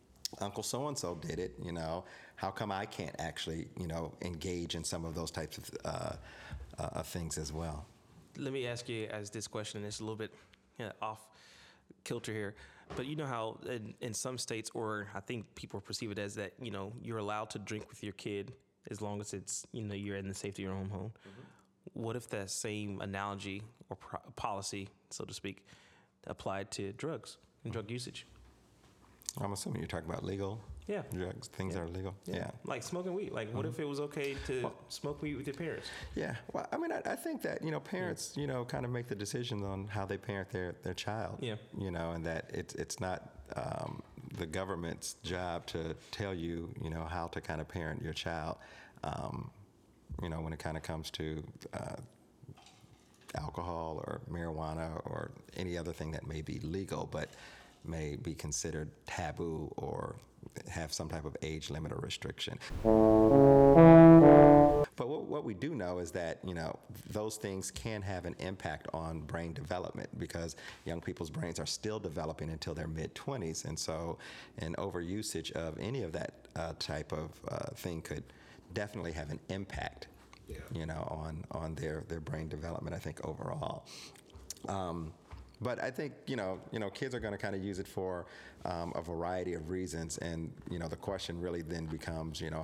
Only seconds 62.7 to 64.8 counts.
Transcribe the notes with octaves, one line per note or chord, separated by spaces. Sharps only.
A2
C#3
E3
D3